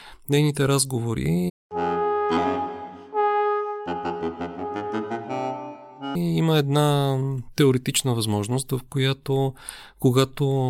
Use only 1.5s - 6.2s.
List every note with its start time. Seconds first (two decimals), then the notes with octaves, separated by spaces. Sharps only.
1.73 F2 G#4
2.30 E2
2.38 F2
2.44 F#2
3.15 G#4
3.86 F2 G#4
4.04 F2
4.22 E2
4.40 F2
4.57 F#2 G#4
4.75 G#2
4.93 A2
5.10 A#2
5.28 C3 D4
5.99 C#3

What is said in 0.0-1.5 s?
нейните разговори